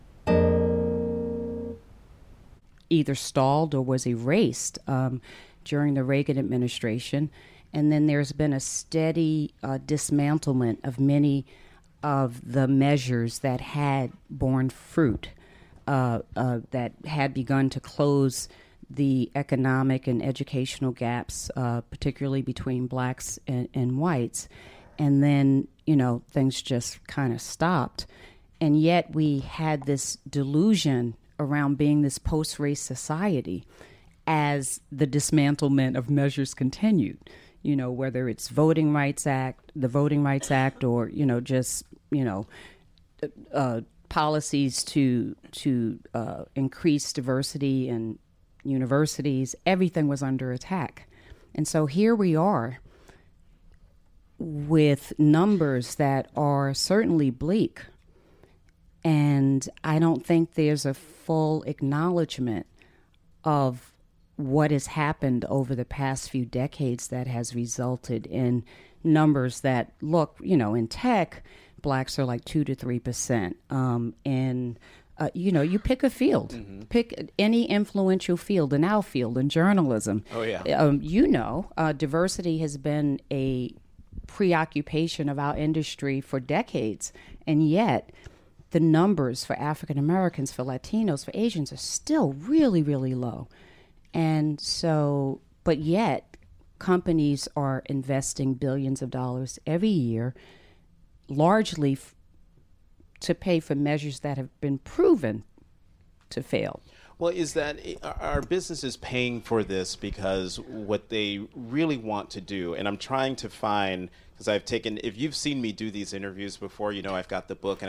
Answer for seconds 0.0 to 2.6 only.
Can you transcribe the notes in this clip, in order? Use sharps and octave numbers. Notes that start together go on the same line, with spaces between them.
F2 G#3 A#3 D4 D#5 A5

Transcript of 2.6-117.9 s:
either stalled or was erased um, during the Reagan administration. And then there's been a steady uh, dismantlement of many of the measures that had borne fruit, uh, uh, that had begun to close the economic and educational gaps, uh, particularly between blacks and, and whites. And then, you know, things just kind of stopped. And yet we had this delusion around being this post race society as the dismantlement of measures continued. You know, whether it's Voting Rights Act, the Voting Rights Act, or, you know, just, you know, uh, policies to to uh, increase diversity in universities, everything was under attack. And so here we are with numbers that are certainly bleak. And I don't think there's a full acknowledgement of what has happened over the past few decades that has resulted in numbers that look, you know, in tech, blacks are like two to three percent. Um, and uh, you know, you pick a field, pick any influential field, in our field, in journalism. Oh, yeah. Um, you know, uh, diversity has been a preoccupation of our industry for decades, and yet the numbers for African Americans, for Latinos, for Asians are still really, really low. And so, but yet, companies are investing billions of dollars every year, largely f- to pay for measures that have been proven to fail. Well, is that are businesses paying for this because what they really want to do? And I'm trying to find because I've taken. If you've seen me do these interviews before, you know I've got the book and